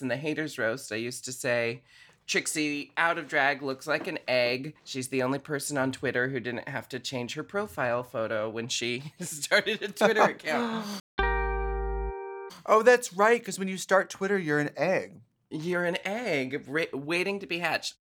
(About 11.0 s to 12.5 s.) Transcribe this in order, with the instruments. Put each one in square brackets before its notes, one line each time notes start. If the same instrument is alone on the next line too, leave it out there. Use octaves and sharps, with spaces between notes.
[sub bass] G#1 [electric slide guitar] G4 A#4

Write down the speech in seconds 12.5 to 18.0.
Oh, that's right. Because when you start Twitter, you're an egg. You're an egg ra- waiting to be hatched.